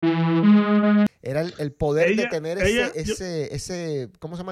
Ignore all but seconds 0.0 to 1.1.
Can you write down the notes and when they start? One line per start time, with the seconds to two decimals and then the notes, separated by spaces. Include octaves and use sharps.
0.02 E3
0.43 G#3
0.83 G#3